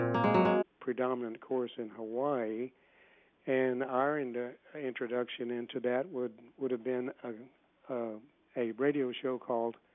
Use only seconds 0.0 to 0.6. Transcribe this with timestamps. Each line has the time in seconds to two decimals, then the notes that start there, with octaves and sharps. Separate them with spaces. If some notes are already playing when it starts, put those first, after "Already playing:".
Already playing: A#2 C4
0.14 A#3
0.24 G#3
0.34 F#3
0.45 G#3